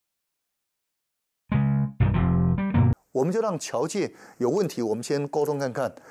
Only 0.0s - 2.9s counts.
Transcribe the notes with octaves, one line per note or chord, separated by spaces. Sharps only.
C#3 G#3
B1 G2 D#3
F1 C3 F3
G3
G2 B2 D3 A#3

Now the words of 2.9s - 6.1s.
我们就让侨界有问题，我们先沟通看看。